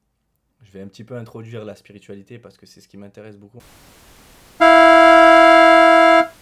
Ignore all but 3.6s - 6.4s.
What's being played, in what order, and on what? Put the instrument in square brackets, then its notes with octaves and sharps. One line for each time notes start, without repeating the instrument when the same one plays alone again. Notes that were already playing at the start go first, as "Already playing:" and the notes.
[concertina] E4 F5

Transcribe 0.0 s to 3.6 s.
Je vais un petit peu introduire la spiritualité parce que c'est ce qui m'intéresse beaucoup